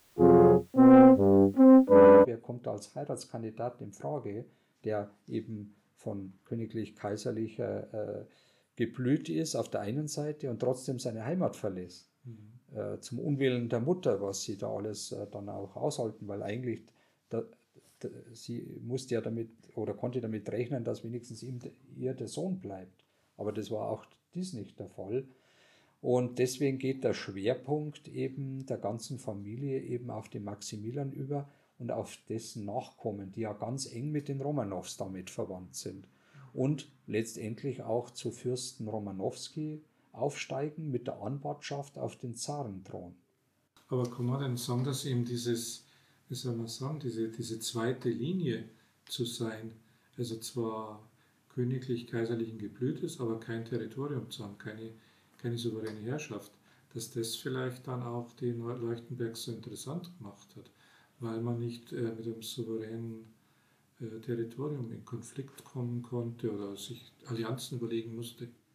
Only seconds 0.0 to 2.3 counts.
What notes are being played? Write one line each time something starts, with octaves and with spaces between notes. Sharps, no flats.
F2 C3 F#3 F4 G#4
B2 B3 C4
G2
C4
F#2 G#3 D4 B4